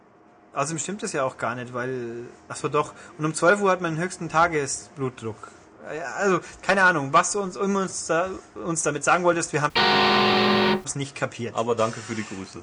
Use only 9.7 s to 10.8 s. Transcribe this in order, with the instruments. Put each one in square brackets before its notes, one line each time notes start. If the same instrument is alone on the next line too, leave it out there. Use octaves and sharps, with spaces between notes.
[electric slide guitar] G#3 F#4 G4 A#4